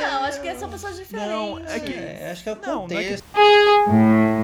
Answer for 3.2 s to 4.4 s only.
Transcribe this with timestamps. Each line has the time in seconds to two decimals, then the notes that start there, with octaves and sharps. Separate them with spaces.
3.37 G#4
3.89 A2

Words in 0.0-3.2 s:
Não, acho que são pessoas diferentes. Não, é que. É, acho que é o não, contexto.